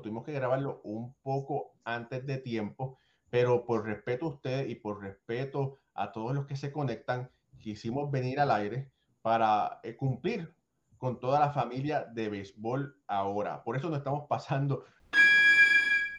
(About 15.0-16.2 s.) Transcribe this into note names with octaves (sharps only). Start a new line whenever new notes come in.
G#6 D7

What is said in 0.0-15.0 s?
Tuvimos que grabarlo un poco antes de tiempo, pero por respeto a ustedes y por respeto a todos los que se conectan, quisimos venir al aire para eh, cumplir con toda la familia de béisbol ahora. Por eso nos estamos pasando